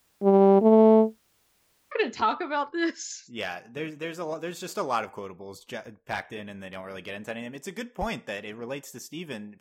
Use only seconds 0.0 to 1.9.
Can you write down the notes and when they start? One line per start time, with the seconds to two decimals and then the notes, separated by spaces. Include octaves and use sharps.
0.23 G3
0.62 A3